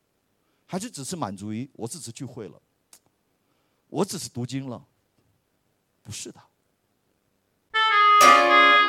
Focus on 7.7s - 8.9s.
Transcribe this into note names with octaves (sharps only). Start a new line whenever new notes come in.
A4
G#4
C#4 F4 D5
G#4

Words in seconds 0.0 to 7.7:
还是只是满足于我只是聚会了，我只是读经了？不是的。